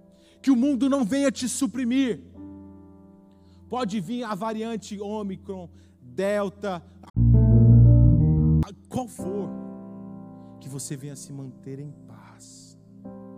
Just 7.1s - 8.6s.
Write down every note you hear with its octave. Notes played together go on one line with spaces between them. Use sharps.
A#1
A3
A#2
A#1
D4
D#2
D#3
D#2